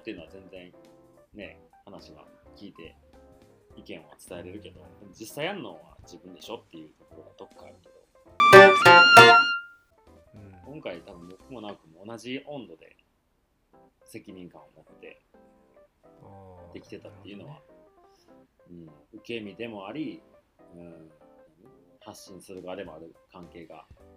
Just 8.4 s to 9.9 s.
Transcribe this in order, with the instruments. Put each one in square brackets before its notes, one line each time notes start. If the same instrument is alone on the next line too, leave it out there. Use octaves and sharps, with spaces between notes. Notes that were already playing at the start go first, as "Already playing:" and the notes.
Already playing: [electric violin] D6
[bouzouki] G3 D4
[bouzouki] F3 [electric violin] F6
[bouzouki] A#3 F4